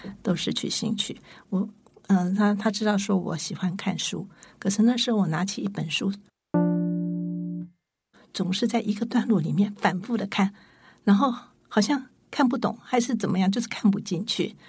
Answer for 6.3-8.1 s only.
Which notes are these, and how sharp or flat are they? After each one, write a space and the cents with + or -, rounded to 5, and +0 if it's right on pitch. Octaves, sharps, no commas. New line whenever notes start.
F3 +0 D4 +0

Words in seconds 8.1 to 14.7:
总是在一个段落里面反复的看，然后好像。看不懂还是怎么样，就是看不进去，